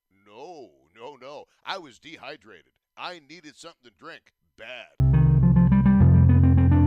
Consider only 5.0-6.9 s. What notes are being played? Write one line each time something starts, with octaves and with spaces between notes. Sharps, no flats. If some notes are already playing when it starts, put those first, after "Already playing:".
Already playing: C2 C3
D#3
F3
F3
G3
G3
F2 C3 F3
G3
B3
C4
C4
D4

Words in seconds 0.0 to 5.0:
No, no, no. I was dehydrated. I needed something to drink bad.